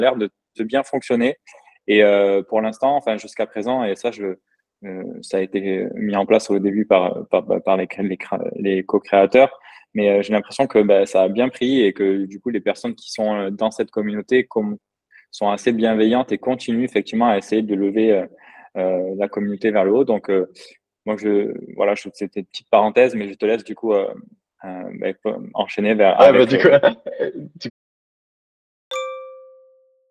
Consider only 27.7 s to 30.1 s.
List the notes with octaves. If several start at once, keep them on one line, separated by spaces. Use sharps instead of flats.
C5 D6 D7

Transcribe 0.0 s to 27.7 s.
l'air de, bien fonctionner. Et euh, pour l'instant, enfin, jusqu'à présent, et ça, euh, ça a été mis en place au début par, par les, co-créateurs, Mais j'ai l'impression que bah, ça a bien pris et que du coup, les personnes qui sont dans cette communauté sont assez bienveillantes et continuent effectivement à essayer de lever la communauté vers le haut. Donc, je, voilà, c'était une petite parenthèse, mais je te laisse du coup euh, enchaîner vers. Ah, bah, du, coup, du,